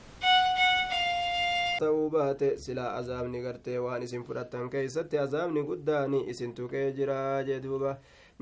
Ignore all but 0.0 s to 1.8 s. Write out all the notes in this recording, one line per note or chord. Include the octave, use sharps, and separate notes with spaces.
F#5
F#5
F5